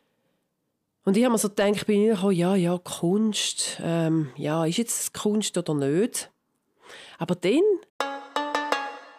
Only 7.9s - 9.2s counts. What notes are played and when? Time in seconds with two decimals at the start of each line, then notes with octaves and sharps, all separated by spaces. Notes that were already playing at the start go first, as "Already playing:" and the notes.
8.00 C#4
8.36 D4
8.55 D4
8.72 C#4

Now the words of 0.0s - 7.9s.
Und ich habe mir so gedacht, bin ich, oh ja, ja, Kunst, ähm, ja, ist jetzt Kunst oder nicht? Aber dann,